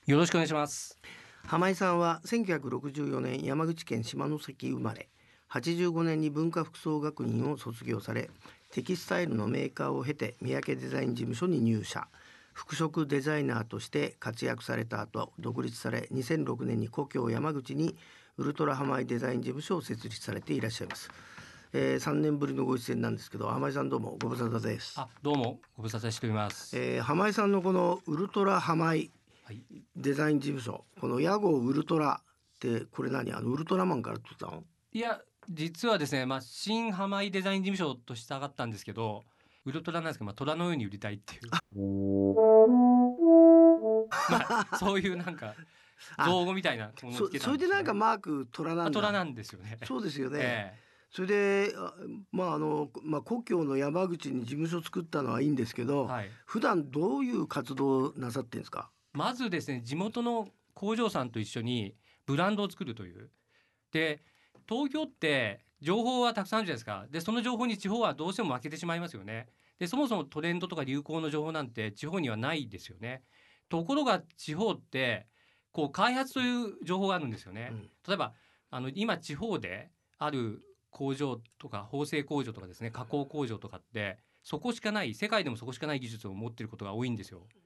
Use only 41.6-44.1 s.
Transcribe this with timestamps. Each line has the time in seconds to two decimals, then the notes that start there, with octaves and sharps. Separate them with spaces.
41.74 G2
42.34 A3
42.67 B3
43.20 E4
43.79 A3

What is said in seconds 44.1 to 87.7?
まあ、そういうなんか造語みたいなものをそつけたそれでなんかまマーク虎なんだ、虎なんですよね。そうですよね、えそれであまああの、まあ、故郷の山口に事務所作ったのはいいんですけど、えはい、普段どういう活動をなさってんですか？まずですね地元の工場さんと一緒にブランドを作るという。で東京って情報はたくさんあるじゃないですか。でその情報に地方はどうしても負けてしまいますよね。でそもそもトレンドとか流行の情報なんて地方にはないですよね。ところが地方ってこう開発という情報があるんですよね。うん例えばあの今地方である工場とか縫製工場とかですね加工工場とかってそこしかない世界でもそこしかない技術を持っていることが多いんですよ。